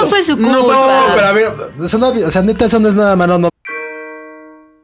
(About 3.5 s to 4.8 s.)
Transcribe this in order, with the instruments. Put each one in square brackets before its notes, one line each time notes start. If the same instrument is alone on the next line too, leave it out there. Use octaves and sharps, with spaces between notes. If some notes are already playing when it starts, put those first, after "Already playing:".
[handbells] D#4 A#4 C#6 G6 B6 D7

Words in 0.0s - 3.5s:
No fue su No fue culpa. No, pero a ver, eso no- o sea, neta, eso no es nada malo, no